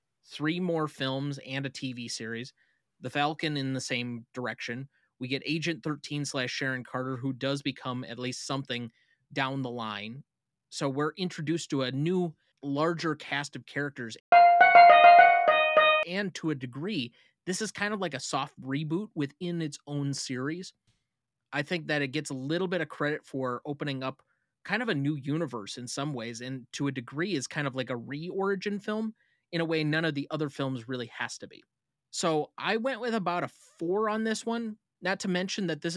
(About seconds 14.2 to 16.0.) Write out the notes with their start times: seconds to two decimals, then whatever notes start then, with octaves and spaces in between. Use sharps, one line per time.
14.32 F5
14.61 F#5
14.75 F5
14.90 D#5
15.04 F5
15.19 F#5
15.48 D#5
15.77 D#5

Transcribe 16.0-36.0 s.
And to a degree, this is kind of like a soft reboot within its own series. I think that it gets a little bit of credit for opening up kind of a new universe in some ways, and to a degree is kind of like a re origin film in a way none of the other films really has to be. So I went with about a four on this one, not to mention that this